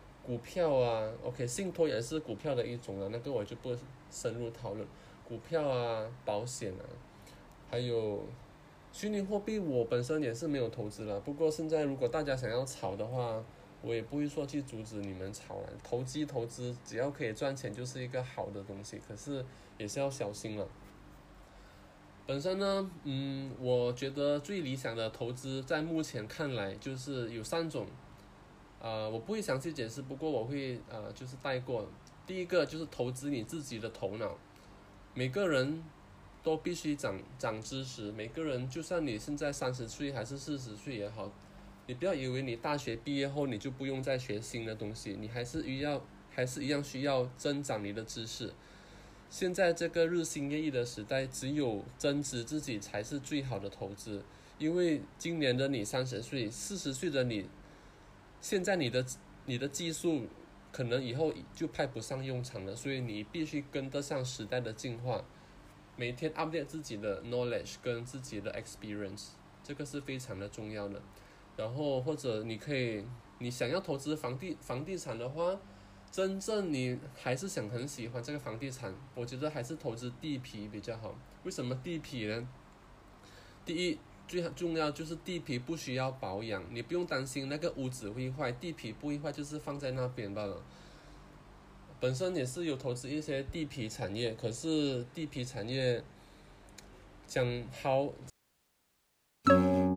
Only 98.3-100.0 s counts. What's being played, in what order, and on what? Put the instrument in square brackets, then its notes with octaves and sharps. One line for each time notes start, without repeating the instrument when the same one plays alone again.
[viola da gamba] F#2 [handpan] C4 C#4 [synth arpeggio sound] C#5 E6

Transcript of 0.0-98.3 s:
股票啊，OK，信托也是股票的一种啊，那个我就不 深入讨论。股票啊，保险啊，还有虚拟货币，我本身也是没有投资了。不过现在如果大家想要炒的话，我也不会说去阻止你们炒了。投机投资只要可以赚钱，就是一个好的东西，可是也是要小心了。本身呢，嗯，我觉得最理想的投资在目前看来就是有三种，呃，我不会详细解释，不过我会呃就是带过。第一个就是投资你自己的头脑，每个人都必须长长知识，每个人就算你现在三十岁还是四十岁也好，你不要以为你大学毕业后你就不用再学新的东西，你还是需要还是一样需要增长你的知识。现在这个日新月异的时代，只有增值自己才是最好的投资。因为今年的你三十岁、四十岁的你，现在你的你的技术可能以后就派不上用场了，所以你必须跟得上时代的进化，每天 update 自己的 knowledge 跟自己的 experience，这个是非常的重要的。然后或者你可以，你想要投资房地房地产的话。真正你还是想很喜欢这个房地产，我觉得还是投资地皮比较好。为什么地皮呢？第一，最重要就是地皮不需要保养，你不用担心那个屋子会坏，地皮不会坏，就是放在那边罢了。本身也是有投资一些地皮产业，可是地皮产业讲好